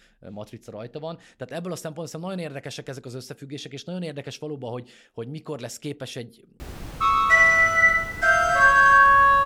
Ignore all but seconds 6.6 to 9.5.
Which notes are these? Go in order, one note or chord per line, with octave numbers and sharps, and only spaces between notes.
C#6 D#6 E6
E5 F#6 B6
E5 F5 G6
C#5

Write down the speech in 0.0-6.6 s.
matrica rajta van. Tehát ebből a szempontból nagyon érdekesek ezek az összefüggések, és nagyon érdekes valóban, hogy, hogy mikor lesz képes egy